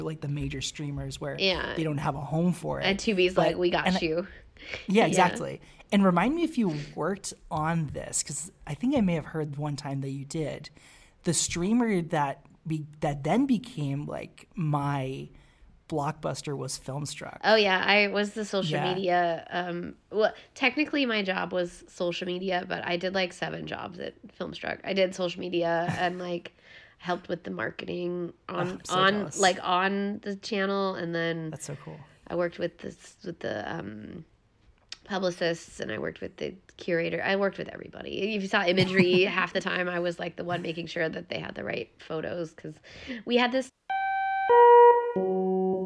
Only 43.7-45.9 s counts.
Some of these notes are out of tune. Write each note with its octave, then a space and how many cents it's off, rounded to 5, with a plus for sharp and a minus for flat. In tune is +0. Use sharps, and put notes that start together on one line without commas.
G5 -20
A#4 +45
F#3 +25